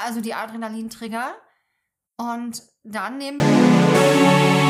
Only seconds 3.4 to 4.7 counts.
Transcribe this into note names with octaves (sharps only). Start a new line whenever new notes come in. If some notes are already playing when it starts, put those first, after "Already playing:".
Already playing: D3 F3 G#3 B3 D4
D3 F#3 C#4 A4 C#5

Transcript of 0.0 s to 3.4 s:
also die Adrenalintrigger und dann nehmen